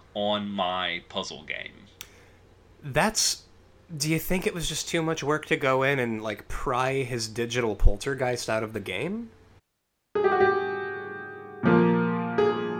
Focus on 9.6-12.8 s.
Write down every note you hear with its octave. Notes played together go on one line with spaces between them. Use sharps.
G#4
G4
F#4
G4
A#2 F3 A#3
G#4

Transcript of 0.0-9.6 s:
on my puzzle game. That's do you think it was just too much work to go in and like pry his digital poltergeist out of the game?